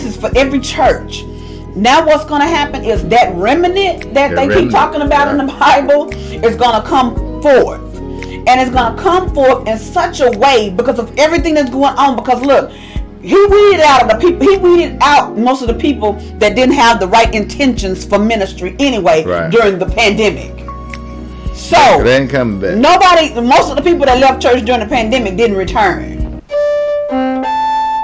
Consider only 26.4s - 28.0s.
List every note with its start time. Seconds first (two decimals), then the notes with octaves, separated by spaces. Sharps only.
26.51 D5
27.10 C4
27.44 A5